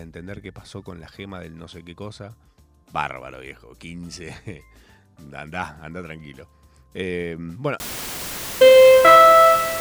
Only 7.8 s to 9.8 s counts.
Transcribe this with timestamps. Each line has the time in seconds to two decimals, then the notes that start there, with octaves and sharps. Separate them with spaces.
8.61 C5
9.05 E5